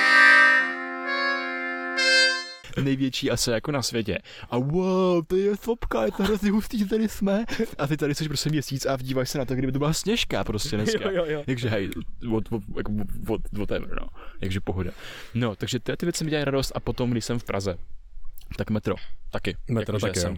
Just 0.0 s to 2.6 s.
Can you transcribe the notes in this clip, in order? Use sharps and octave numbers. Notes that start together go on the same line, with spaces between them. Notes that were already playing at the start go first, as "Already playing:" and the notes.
Already playing: G3 C4 D#4 G4
D5
C4 F4
C#5
C5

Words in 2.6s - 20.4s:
největší asi jako na světě. A wow, to je sopka, je to hrozně hustý, že tady jsme. A ty tady jsi prostě měsíc a vdíváš se na to, kdyby to byla sněžka prostě dneska. Jo, jo, jo. Takže hej, what, what, what, whatever, no. Takže pohoda. No, takže ty, ty věci mi dělají radost a potom, když jsem v Praze, tak metro, taky. Metro jako, taky, jsem jo.